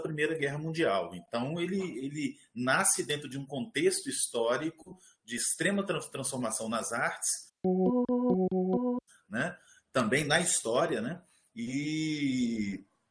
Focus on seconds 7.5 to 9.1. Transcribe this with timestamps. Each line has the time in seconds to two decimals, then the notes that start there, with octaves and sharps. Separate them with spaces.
7.64 F#3
7.86 B3
8.09 B3
8.30 F#3
8.52 F#3
8.73 B3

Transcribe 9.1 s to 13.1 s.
né? também na história, né? e